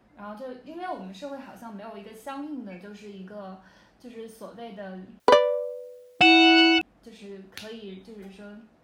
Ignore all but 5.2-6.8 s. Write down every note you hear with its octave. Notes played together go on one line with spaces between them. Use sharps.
B4 D5
E4 F#5 E7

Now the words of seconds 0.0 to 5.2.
然后就因为我们社会好像没有一个相应的就是一个就是所谓的